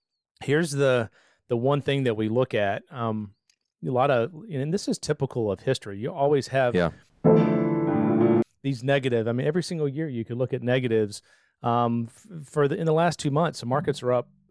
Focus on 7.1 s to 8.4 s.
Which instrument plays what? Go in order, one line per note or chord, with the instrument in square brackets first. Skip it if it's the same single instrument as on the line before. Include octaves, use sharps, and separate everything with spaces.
[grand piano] E3 [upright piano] F3 A3 E4 A4 C5
[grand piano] D3
E3
G2
A2
A#2
A#2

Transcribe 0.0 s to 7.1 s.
here's the the one thing that we look at. Um, a lot of, and this is typical of history. You always have Yeah.